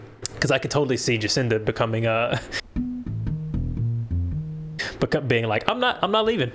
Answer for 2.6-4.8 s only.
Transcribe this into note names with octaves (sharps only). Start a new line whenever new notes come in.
B3
A1
D#3
E1
A#2
F2
D#3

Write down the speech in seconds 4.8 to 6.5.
become, being like, I'm not, I'm not leaving.